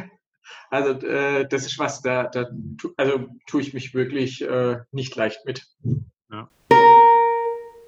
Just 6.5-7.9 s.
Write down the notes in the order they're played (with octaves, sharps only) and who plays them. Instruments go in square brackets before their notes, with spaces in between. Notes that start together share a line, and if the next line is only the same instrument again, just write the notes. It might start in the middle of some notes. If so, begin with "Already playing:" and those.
[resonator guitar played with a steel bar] A#4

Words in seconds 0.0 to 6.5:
Also äh, das ist was, da, da tu, also tue ich mich wirklich äh, nicht leicht mit. Ja.